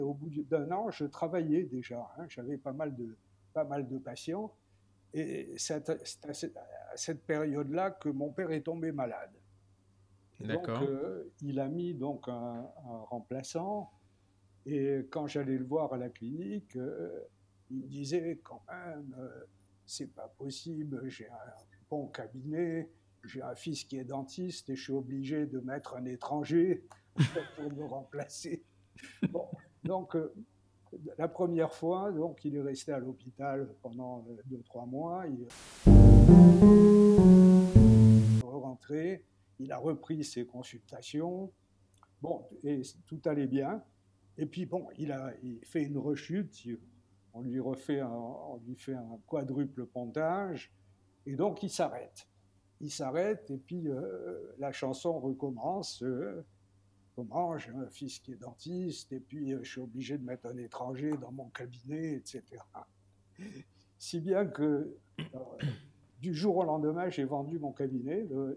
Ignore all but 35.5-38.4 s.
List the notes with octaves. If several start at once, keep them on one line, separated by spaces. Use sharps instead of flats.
G1 G2 A#2
F3 G3
G#3
F#3
A2